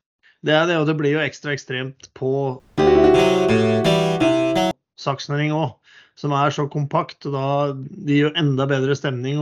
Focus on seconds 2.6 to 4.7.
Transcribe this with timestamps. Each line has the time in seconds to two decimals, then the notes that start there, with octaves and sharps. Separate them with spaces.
2.78 D2 G4
2.87 F#4
2.95 E4
3.04 F#4
3.14 C3 F#3
3.49 A2
3.85 E3 G3
4.21 C3 E4
4.56 F#3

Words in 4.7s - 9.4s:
Sachsenring òg, som er så kompakt. og da Det gir jo enda bedre stemning.